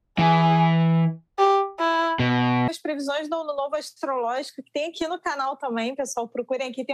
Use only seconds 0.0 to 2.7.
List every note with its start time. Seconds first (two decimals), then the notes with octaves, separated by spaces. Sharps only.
0.18 E3 G#4
1.39 G4
1.79 E4
2.19 B2